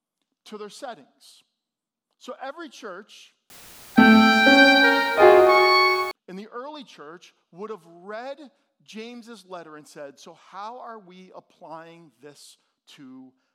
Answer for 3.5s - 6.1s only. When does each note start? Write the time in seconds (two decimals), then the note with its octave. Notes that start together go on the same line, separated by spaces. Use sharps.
3.98 A3 G5
4.46 C#4
4.83 A#4
5.17 F4 F#4 G#4 D#5
5.48 C#6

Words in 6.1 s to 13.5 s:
in the early church would have read James's letter and said, So, how are we applying this to